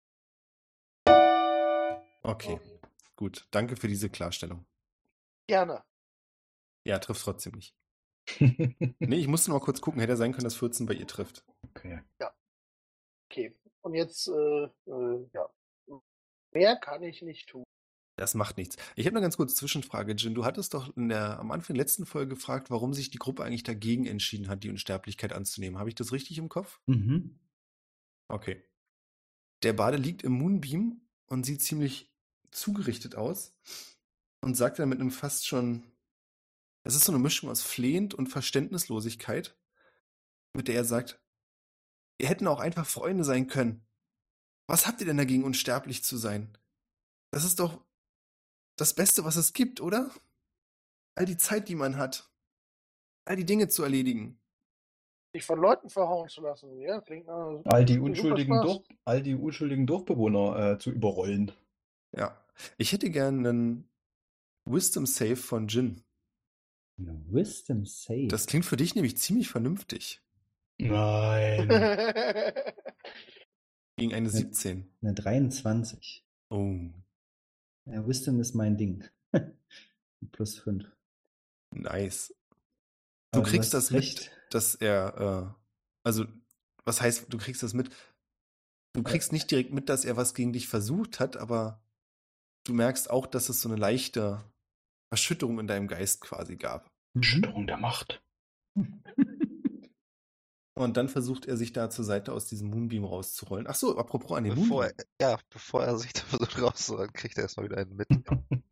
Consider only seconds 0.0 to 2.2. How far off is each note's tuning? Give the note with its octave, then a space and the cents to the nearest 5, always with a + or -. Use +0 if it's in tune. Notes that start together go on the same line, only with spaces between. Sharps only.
E4 +0 D5 +10 F#5 -15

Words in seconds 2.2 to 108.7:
Okay, gut. Danke für diese Klarstellung. Gerne. Ja, trifft trotzdem nicht. Nee, ich musste noch mal kurz gucken. Hätte ja sein können, dass 14 bei ihr trifft. okay. Okay. Und jetzt, äh, äh, ja. Mehr kann ich nicht tun. Das macht nichts. Ich habe eine ganz kurze Zwischenfrage, Jin. Du hattest doch in der, am Anfang der letzten Folge gefragt, warum sich die Gruppe eigentlich dagegen entschieden hat, die Unsterblichkeit anzunehmen. Habe ich das richtig im Kopf? Mhm. Okay. Der Bade liegt im Moonbeam und sieht ziemlich zugerichtet aus und sagt dann mit einem fast schon, es ist so eine Mischung aus flehend und Verständnislosigkeit, mit der er sagt, ihr hätten auch einfach Freunde sein können. Was habt ihr denn dagegen, unsterblich zu sein? Das ist doch das Beste, was es gibt, oder? All die Zeit, die man hat. All die Dinge zu erledigen. Sich von Leuten verhauen zu lassen. Ja, klingt nach All die super unschuldigen, Spaß. Dorf, all die unschuldigen Dorfbewohner äh, zu überrollen. Ja. Ich hätte gern einen Wisdom Save von Jin. Wisdom Save. Das klingt für dich nämlich ziemlich vernünftig. Nein. Gegen eine Ja. 17. Eine 23. Oh, Ja, Wisdom ist mein Ding. Plus 5. nice. Du kriegst das mit, dass er, äh, also, was heißt, du kriegst das mit? Du kriegst nicht direkt mit, dass er was gegen dich versucht hat, aber du merkst auch, dass es so eine leichte Erschütterung in deinem Geist quasi gab. Störung der Macht. Und dann versucht er sich da zur Seite aus diesem Moonbeam rauszurollen. Ach so, apropos an den Bevor, Moonbeam. er, ja, bevor er sich da versucht rauszuholen, kriegt er erstmal wieder einen mit.